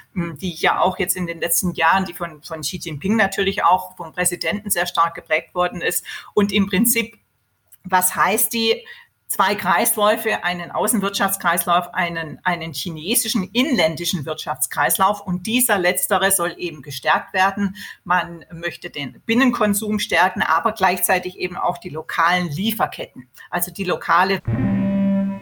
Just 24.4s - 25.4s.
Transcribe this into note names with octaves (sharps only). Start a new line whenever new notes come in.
A#2
A3
C4
G3